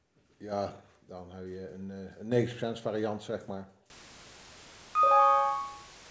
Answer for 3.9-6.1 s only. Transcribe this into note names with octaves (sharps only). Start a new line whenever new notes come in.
D#6
C#5
G#5
C#6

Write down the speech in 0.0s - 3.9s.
ja, dan heb je een, eh, een 9% variant, zeg maar.